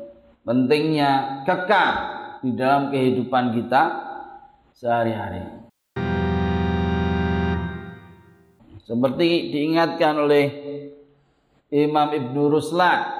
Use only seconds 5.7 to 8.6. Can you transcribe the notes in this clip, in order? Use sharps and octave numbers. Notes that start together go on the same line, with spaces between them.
E2 G2 B2 F3 G4 A#5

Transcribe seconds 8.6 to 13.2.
Seperti diingatkan oleh Imam Ibnu Ruslan,